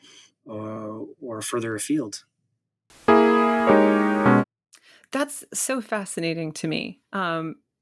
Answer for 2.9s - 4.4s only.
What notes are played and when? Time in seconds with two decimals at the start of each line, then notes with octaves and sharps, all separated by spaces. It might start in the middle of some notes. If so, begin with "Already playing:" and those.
3.08 A#3 E4 G#4
3.67 G#3 D#4 G4 A#4 C#5
4.25 B2 G#3 C#4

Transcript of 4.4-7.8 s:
That's so fascinating to me, um,